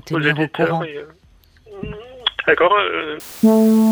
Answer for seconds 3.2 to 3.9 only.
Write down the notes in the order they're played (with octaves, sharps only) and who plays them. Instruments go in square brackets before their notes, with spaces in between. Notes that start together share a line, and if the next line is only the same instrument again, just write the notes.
[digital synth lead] A3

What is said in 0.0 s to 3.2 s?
tenir au courant. D'accord,